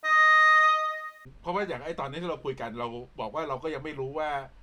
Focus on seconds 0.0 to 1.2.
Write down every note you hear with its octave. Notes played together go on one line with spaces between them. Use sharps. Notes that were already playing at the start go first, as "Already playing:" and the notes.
D#5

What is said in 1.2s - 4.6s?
เพราะว่าอย่างไอ้ตอนนี้ที่เราคุยกันเราบอกว่าเราก็ยังไม่รู้ว่า